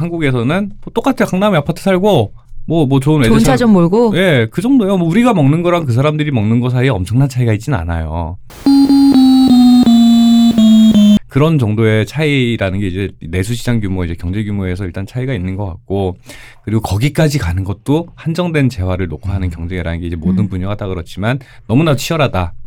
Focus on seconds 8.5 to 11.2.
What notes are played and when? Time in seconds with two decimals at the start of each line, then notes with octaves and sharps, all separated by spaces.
8.66 C#4
8.90 C#4
9.14 C4
9.50 B3
9.86 A#3
10.58 A3
10.94 G#3